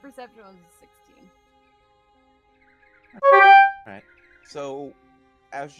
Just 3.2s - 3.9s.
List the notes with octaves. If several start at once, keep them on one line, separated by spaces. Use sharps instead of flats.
C#5
G4
G5